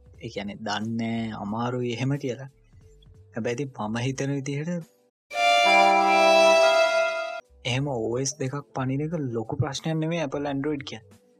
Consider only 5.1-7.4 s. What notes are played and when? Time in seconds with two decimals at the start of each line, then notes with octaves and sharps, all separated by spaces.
5.34 D5 F5
5.65 G3 E4
6.05 E5
6.63 F5 D#6